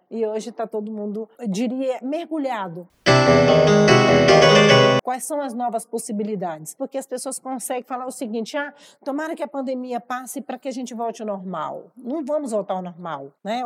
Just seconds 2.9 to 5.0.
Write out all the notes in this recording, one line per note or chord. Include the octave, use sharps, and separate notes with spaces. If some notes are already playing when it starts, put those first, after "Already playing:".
C3 D4 E4
E2
D#3
G#3
C3 E4 F#4
E2
D#3 F4 G4
B4 C#5
G#3
C5 D5
C3 B4 C#5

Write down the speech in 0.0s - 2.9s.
E hoje está todo mundo, diria, mergulhado.